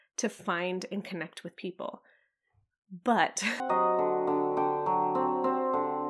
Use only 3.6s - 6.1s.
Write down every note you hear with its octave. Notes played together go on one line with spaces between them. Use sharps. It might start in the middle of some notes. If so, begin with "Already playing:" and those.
Already playing: C4 F#5
F#3 D#5
D3
D3
D3 G5
F#3
C4
C4
D3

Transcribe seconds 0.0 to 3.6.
to find and connect with people. But